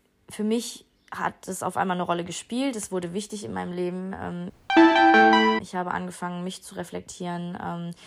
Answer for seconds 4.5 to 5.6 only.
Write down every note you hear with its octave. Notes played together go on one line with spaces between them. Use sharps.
G5
E4 A5
G5
A3 G5
B5